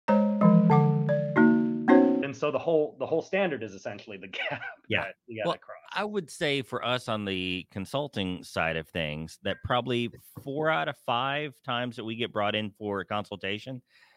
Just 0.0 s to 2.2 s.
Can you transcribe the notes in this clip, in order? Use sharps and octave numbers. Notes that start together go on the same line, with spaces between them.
G#3 C5 C#5 A#5
E3 F3 G#3
D3 F#5 D6
D5
A#3 D#4 F#4
B3 C#4 D#4 F#4 C5 C#5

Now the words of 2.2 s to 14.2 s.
And so the whole the whole standard is essentially the gap yeah. well, i would say for us on the consulting side of things that probably four out of five times that we get brought in for a consultation